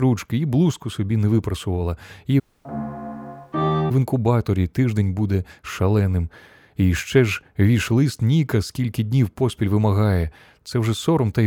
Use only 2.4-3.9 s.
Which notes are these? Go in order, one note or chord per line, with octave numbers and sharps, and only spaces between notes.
D2 C#3
D#2 D#4 G4 D6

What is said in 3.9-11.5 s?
в інкубаторі тиждень буде шаленим. І ще ж віш-лист Ніка скільки днів поспіль вимагає. Це вже сором, та й